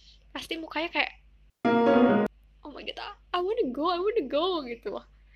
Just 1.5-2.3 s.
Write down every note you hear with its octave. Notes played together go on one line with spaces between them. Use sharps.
A#3
C#4
B3
A#3
G#3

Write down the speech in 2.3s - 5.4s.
oh my god I wanna go I wanna go gitu